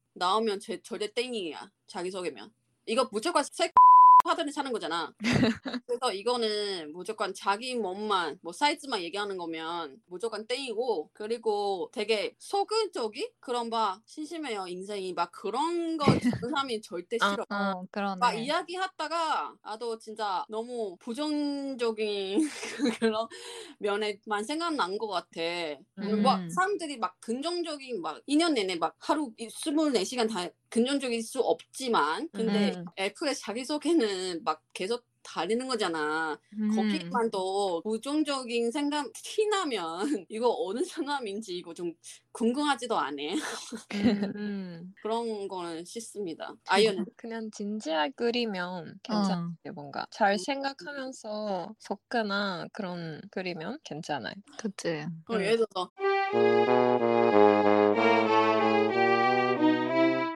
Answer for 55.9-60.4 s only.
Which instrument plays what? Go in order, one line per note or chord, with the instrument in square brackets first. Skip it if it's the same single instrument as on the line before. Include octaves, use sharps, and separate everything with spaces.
[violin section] G4
[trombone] A#2 [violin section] G#4
[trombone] B2
[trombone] A#2 [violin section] G#4
[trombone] G#2
G#2
[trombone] A2 [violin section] A#3 A#4
[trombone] A2 [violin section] A3 A4
[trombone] A2 [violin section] G#4
[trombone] A#2 [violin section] G4
[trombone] B2
[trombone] B2 [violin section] D#4
[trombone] C3 [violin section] E4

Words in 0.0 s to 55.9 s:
나오면 제, 절대 땡이야. 자기소개면. 이거 무조건 색 파드를 차는 거잖아. 그래서 이거는 무조건 자기 몸만 뭐 사이즈만 얘기하는 거면 무조건 땡이고 그리고 되게 소극적이 그런 막 심심해요 인생이 막 그런 거 듣는 사람이 절대 아, 싫어. 어 그러네. 막 이야기하다가 나도 진짜 너무 부정적인 그런 면에만 생각난 것 같아. 음. 막 사람들이 막 긍정적인 막 2년 내내 막 하루 24시간 다 긍정적일 수 없지만 근데 음. 애플의 자기소개는 막 계속 다니는 거잖아. 음. 거기만 더 부정적인 생각 티나면 이거 어느 사람인지 이거 좀 궁금하지도 않아. 음. 그런 거는 싫습니다. 아이언은 그냥 진지하게 그리면 괜찮아요. 뭔가 잘 생각하면서 섞거나 그런 그리면 괜찮아요. 그치. 그럼 음. 예를 들어서